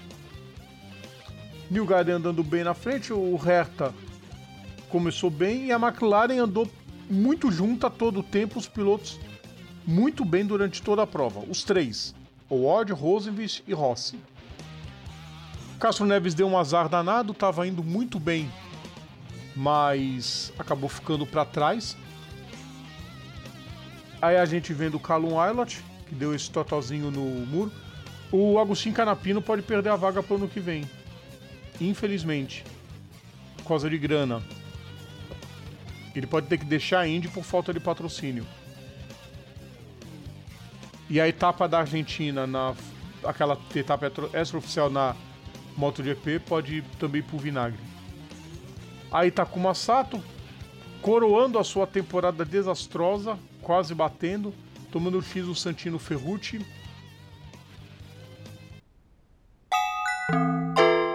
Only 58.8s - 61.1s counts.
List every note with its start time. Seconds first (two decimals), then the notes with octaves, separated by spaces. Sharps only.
59.72 F#5 G#5 D#6 E7
60.06 F#6 B6
60.29 E3 C4
60.76 F4 A4 B4 E5 G5 C6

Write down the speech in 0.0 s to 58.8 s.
New Garden andando bem na frente, o Hertha começou bem e a McLaren andou muito junto a todo o tempo, os pilotos muito bem durante toda a prova. Os três, Ward, Rosenvich e Rossi. Castro Neves deu um azar danado, estava indo muito bem, mas acabou ficando para trás. Aí a gente vendo o Callum Aylott, que deu esse totalzinho no muro. O Agostinho Canapino pode perder a vaga para o ano que vem. Infelizmente. Por causa de grana. Ele pode ter que deixar a Indy por falta de patrocínio. E a etapa da Argentina, na aquela etapa extraoficial na MotoGP, pode ir também pro vinagre. Aí Takuma Sato, coroando a sua temporada desastrosa, quase batendo, tomando o X do Santino Ferrucci.